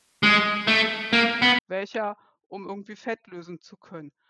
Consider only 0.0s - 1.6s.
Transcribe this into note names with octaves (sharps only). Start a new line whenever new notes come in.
G#3
A3
A#3
B3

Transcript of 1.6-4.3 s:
Welcher, um irgendwie Fett lösen zu können?